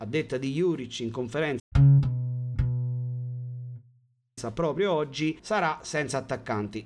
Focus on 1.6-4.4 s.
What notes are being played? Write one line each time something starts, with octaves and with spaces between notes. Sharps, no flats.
C#3
B2
B2